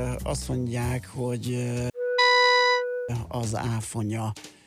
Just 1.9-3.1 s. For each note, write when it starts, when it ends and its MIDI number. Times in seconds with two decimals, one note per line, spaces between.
1.95 3.05 71
2.19 2.77 83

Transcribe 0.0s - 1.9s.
azt mondják, hogy